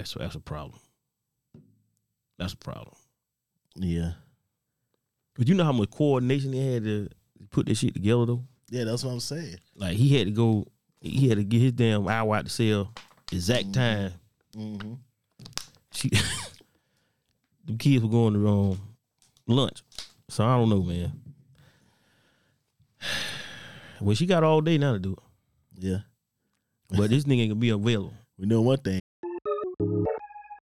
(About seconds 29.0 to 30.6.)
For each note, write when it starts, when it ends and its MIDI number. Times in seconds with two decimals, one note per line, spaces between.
29.23 29.38 65
29.23 29.38 81
29.45 29.63 68
29.45 29.63 74
29.45 29.63 87
29.64 29.74 66
29.80 30.05 44
29.80 30.05 53
29.80 30.05 62
29.80 30.05 64
29.80 30.05 68
30.05 30.18 69
30.05 30.18 70
30.05 30.18 73
30.05 30.18 75
30.05 30.18 78
30.05 30.18 81
30.19 30.58 80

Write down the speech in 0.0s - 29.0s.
that's, that's a problem. That's a problem. Yeah. But you know how much coordination they had to put this shit together though. Yeah, that's what I'm saying. Like he had to go, he had to get his damn hour out the cell exact time. Mm-hmm. She, the kids were going to um, lunch, so I don't know, man. Well, she got all day now to do it, Yeah. but this nigga ain't gonna be available. We know one thing.